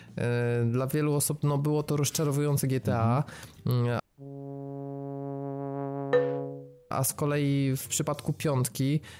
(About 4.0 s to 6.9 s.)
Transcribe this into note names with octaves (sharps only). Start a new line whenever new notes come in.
C#3
B4